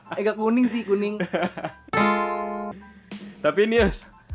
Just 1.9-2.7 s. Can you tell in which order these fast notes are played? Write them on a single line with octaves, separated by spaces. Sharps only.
A4 G#3 F4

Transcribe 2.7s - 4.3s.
Tapi Nius,